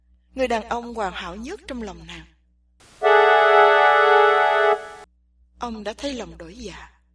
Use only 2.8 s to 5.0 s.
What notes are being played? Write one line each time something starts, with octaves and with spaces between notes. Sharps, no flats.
G#4 A4 D5 E5 F#5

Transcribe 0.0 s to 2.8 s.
Người đàn ông hoàn hảo nhất trong lòng nàng.